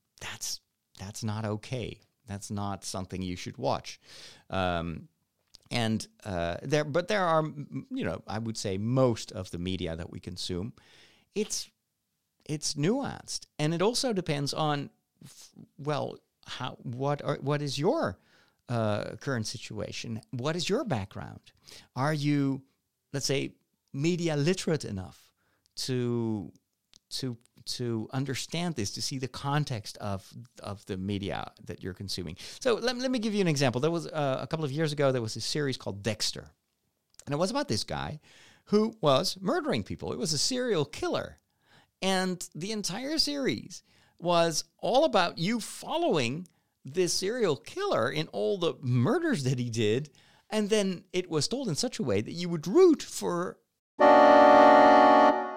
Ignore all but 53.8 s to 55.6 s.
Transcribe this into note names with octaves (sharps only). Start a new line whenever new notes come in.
A#3 C#4 D4 F#4 D5 D#5